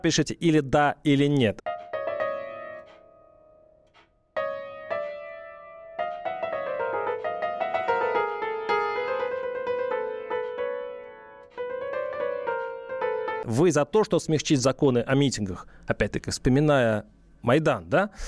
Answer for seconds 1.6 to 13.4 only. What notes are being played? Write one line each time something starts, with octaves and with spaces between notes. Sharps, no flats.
D#5 F5
C#5 D#5
D5 E5
C#5 D#5
C#5 D#5
D5 E5
D#5 F5
E5 F#5
E5
C#5 D#5
C5 D5
A#4 C5
G#4 A#4
A4 B4
D#5 F5
D#5 F5
E5 F#5
E5 F#5
A#4 C5
A4 B4
G#4 A#4
A4
G#4 A#4
B4
C5
B4
C5
B4
C5
B4
C5
A4 B4
A4 B4
B4 C#5
B4
C5
C#5
C5 D5
D5
B4 C#5
A#4 C5
C5
A4 B4
A4